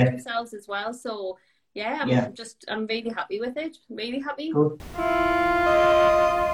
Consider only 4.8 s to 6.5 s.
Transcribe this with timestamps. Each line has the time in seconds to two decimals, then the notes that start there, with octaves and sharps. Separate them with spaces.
4.98 E4 F4
5.66 D#5